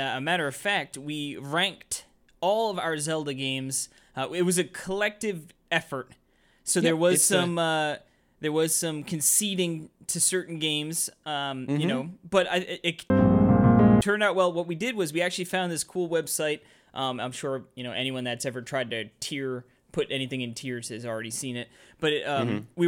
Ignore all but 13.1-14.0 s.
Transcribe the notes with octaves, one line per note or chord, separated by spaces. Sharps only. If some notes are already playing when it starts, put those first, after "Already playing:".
Already playing: G2 C4 C5
A#1
G#3
A#2
A#2
G#3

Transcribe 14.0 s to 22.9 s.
turned out well. What we did was we actually found this cool website. Um, I'm sure you know anyone that's ever tried to tier put anything in tiers has already seen it. But it, um, Mm-hmm. we